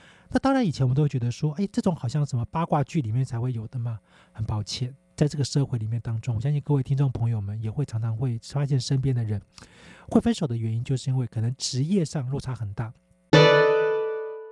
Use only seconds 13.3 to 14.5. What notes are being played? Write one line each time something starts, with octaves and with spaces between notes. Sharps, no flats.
A4 B4 D5 D#5